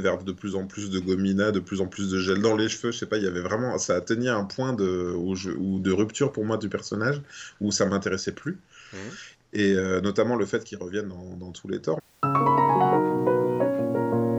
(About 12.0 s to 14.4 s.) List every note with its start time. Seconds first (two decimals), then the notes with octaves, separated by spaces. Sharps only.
12.23 C#3 E6
12.35 C#6
12.41 A#3
12.46 B5
12.57 A#3 A#5
12.69 G#5
12.75 F#3
12.80 F#5
12.92 D#4 A#4
13.10 B2
13.27 B2 B4
13.44 B2
13.60 C#4 C#5
13.79 A#2
13.95 A#2 A#4
14.12 A#2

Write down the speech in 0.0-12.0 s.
vers de plus en plus de gomina, de plus en plus de gel dans les cheveux, je sais pas, il y avait vraiment, ça atteignait un point de rupture pour moi du personnage, où ça m'intéressait plus. Mmh et euh, notamment le fait qu'il revienne dans, tous les torts.